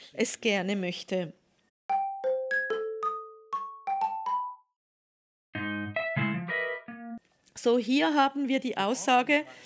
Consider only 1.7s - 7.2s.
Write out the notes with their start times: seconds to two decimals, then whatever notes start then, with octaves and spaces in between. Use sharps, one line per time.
1.90 G5
2.24 C5
2.51 G#6
2.70 A4
3.03 D#6
3.53 C#6
3.87 G5
4.01 A5
4.26 B5
5.55 G#2 D#4
5.96 E5
6.16 C#3 G#3 A3 E4
6.34 F3
6.48 G4 A#4 B4 D#5 E5
6.88 A#3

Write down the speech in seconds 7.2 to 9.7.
So hier haben wir die Aussage,